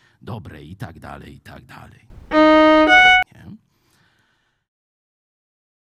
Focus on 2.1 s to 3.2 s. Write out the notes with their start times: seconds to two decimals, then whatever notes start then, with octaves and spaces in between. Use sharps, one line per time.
2.32 D#4
2.89 F#5